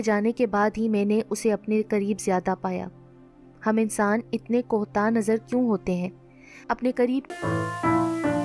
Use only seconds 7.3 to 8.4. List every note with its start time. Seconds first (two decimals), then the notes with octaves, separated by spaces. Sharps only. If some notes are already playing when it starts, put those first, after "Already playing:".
Already playing: F4
7.42 A2 E3
7.83 A#2 F3 E4
8.24 A#2 F3 D4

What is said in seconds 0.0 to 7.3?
جانے کے بعد ہی میں نے اسے اپنے قریب زیادہ پایا۔ ہم انسان اتنے کوہتا نظر کیوں ہوتے ہیں؟ اپنے قریب